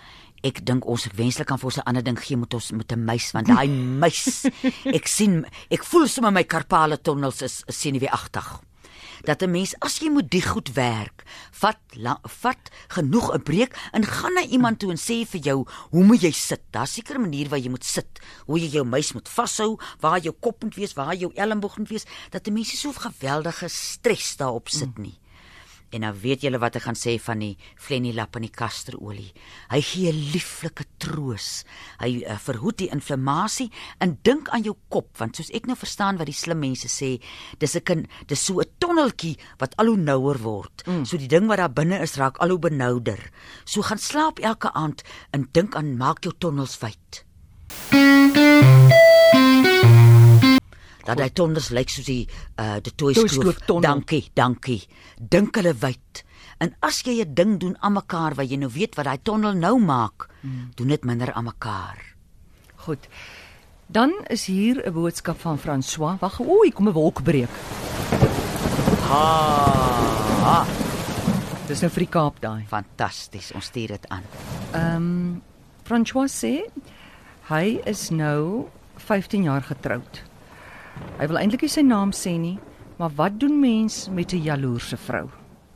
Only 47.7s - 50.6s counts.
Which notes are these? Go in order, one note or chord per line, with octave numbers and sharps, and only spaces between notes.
C#4
D4
C3
E5
C4
F#4
A#2
C4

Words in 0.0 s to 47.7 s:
Ek dink ons ek wenslik kan vir ons 'n ander ding gee met ons met 'n muis want daai muis ek sien ek voel sommer my karpale tonnels is, is senuweeagtig. Dat 'n mens as jy moet die goed werk, vat la, vat genoeg 'n breek en gaan na iemand toe en sê vir jou, hoe moet jy sit? Daar's seker 'n manier waar jy moet sit. Hoe jy jou muis moet vashou, waar jou kop moet wees, waar jou elmboog moet wees, dat 'n mens nie so geweldige stres daarop sit nie. En dan weet julle wat ek gaan sê van die flenilap en die kasterolie. Hy gee 'n lieflike troos. Hy uh, verhoed die inflammasie en dink aan jou kop want soos ek nou verstaan wat die slim mense sê, dis 'n dis so 'n tonneltjie wat al hoe nouer word. Mm. So die ding wat daar binne is raak al hoe benouder. So gaan slaap elke aand en dink aan maak jou tonnels wyd.